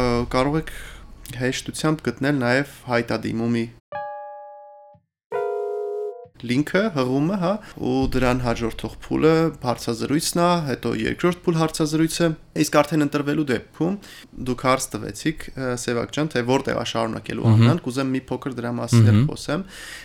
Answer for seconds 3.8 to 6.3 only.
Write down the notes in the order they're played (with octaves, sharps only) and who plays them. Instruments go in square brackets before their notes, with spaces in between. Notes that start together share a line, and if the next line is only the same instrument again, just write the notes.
[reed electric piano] D5 G#5
[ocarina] G#4 [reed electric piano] A#4 B4 F5